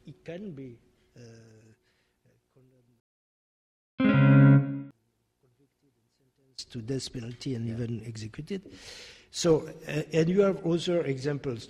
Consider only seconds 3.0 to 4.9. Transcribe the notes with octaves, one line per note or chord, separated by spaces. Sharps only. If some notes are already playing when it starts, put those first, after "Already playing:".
C#3 G#3 C4 C#4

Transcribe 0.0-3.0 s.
he can be uh,